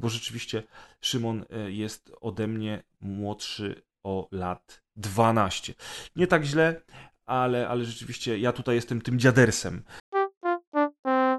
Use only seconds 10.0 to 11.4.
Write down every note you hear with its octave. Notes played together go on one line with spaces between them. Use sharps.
G4
F4
D4
C4